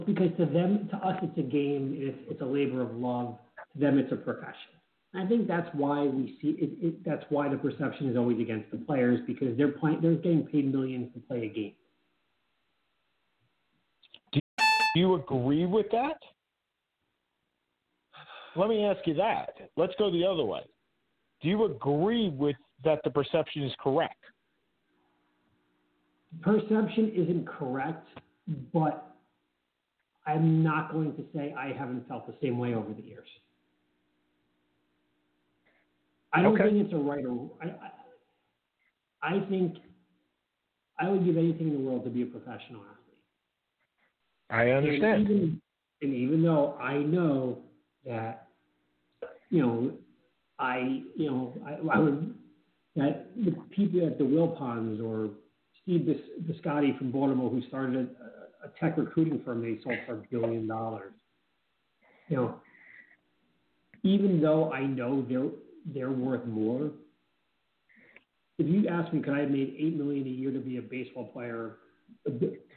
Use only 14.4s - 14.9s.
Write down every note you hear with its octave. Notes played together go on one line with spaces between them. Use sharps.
A5